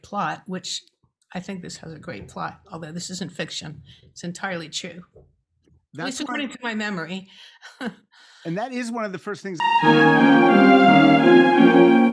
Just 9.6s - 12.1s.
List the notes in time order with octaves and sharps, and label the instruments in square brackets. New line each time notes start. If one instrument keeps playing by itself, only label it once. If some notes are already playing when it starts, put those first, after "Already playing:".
Already playing: [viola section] A#5
D#3 A#3 C#4 G#5
F3 A#3 C#4 G5
G3 C4 F5
D#3 A#3 C#4
F3 C4 G#5
F3 A#3 C#4 G5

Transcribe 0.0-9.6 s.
plot, which I think this has a great plot, although this isn't fiction. It's entirely true. At least one- according to my memory. and that is one of the first things